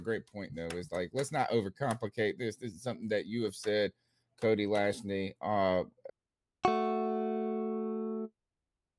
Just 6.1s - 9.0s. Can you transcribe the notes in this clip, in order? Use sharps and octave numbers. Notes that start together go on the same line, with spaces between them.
A3 F#4